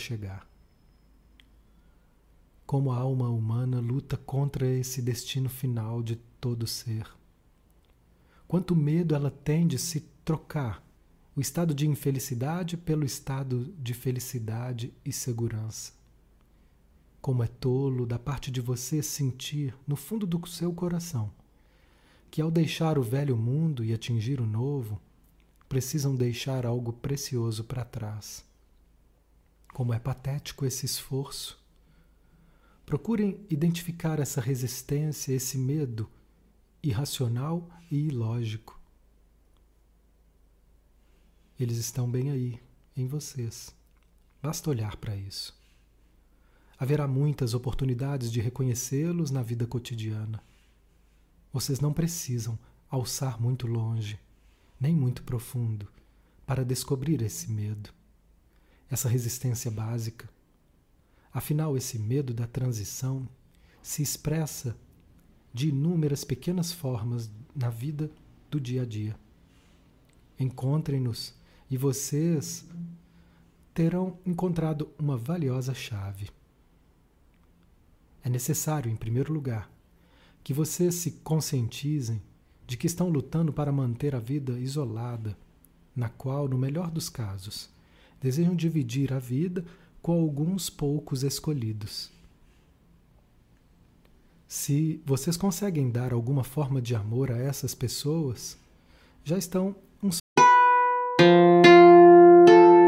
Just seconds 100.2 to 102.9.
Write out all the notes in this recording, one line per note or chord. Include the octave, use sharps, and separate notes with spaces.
B4
F3
F4
A4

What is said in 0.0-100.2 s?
chegar como a alma humana luta contra esse destino final de todo ser. Quanto medo ela tem de se trocar o estado de infelicidade pelo estado de felicidade e segurança. Como é tolo da parte de você sentir, no fundo do seu coração, que ao deixar o velho mundo e atingir o novo, precisam deixar algo precioso para trás. Como é patético esse esforço Procurem identificar essa resistência, esse medo irracional e ilógico. Eles estão bem aí, em vocês. Basta olhar para isso. Haverá muitas oportunidades de reconhecê-los na vida cotidiana. Vocês não precisam alçar muito longe, nem muito profundo, para descobrir esse medo, essa resistência básica Afinal, esse medo da transição se expressa de inúmeras pequenas formas na vida do dia a dia. Encontrem-nos e vocês terão encontrado uma valiosa chave. É necessário, em primeiro lugar, que vocês se conscientizem de que estão lutando para manter a vida isolada, na qual, no melhor dos casos, desejam dividir a vida com alguns poucos escolhidos. Se vocês conseguem dar alguma forma de amor a essas pessoas, já estão uns